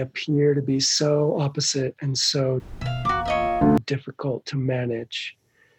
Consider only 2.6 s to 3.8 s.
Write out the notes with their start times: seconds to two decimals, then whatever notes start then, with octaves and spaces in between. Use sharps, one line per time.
2.81 B2 E5 F5
3.05 E2 A#3 F#4 D6
3.25 F4 G#4 C#5 D#5 E5
3.61 D2 E3 A3 B3 C#4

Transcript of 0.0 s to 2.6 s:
appear to be so opposite and so